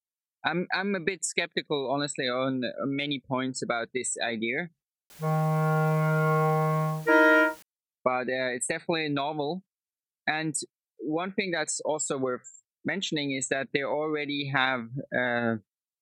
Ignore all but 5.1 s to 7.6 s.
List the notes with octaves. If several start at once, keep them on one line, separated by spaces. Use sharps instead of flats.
D#3
D#4 E4 A#4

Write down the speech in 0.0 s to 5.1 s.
I'm I'm a bit skeptical, honestly, on many points about this idea,